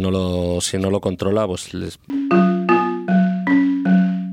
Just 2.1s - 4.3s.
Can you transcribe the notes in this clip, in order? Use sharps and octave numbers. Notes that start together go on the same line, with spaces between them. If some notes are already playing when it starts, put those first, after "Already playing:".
Already playing: C#4
F#3 F4
B3 F4
F#3
C#4
F#3